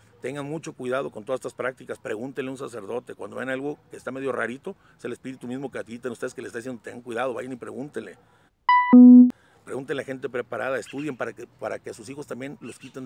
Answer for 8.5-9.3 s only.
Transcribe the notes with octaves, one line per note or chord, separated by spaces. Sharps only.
B5
B3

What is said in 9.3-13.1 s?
Pregúntenle a gente preparada, estudien para que, para que a sus hijos también los quiten